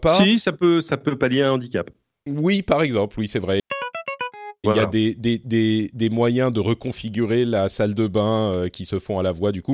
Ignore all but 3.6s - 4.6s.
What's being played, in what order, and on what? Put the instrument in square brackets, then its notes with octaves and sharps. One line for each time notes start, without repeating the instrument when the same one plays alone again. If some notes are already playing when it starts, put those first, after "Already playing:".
[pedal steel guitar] C#5
B4
E5
C#5
B4
G#4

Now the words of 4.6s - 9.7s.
Il y a des, des, des, des, moyens de reconfigurer la salle de bain euh, qui se font à la voix, du coup.